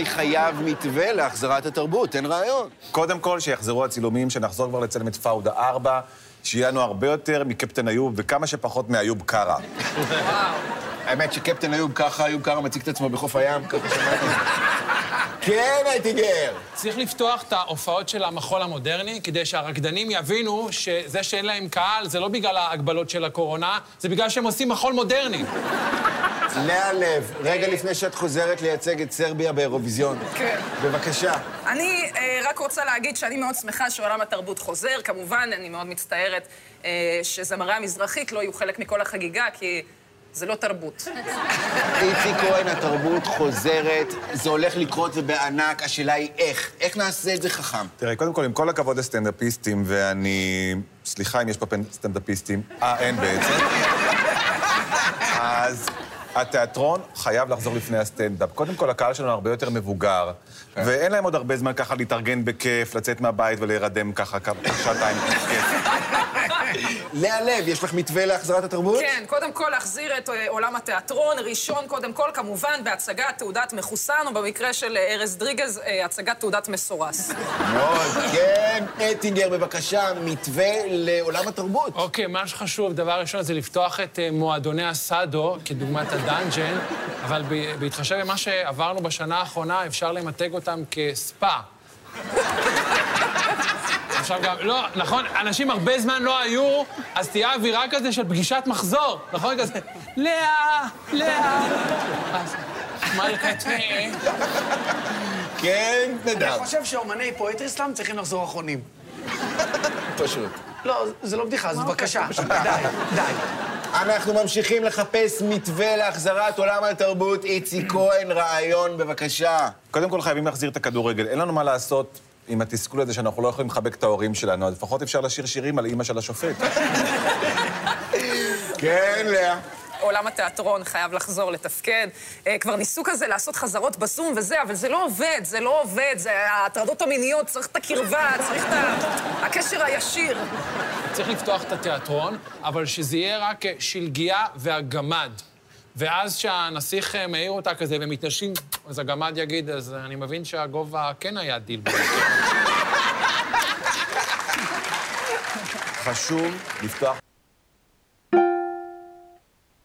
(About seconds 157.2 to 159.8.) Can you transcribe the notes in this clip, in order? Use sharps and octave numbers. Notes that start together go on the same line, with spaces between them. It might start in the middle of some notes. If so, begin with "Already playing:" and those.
F4 G5